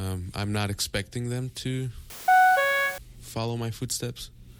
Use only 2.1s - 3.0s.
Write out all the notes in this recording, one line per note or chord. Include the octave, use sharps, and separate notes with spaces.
F#5
C#5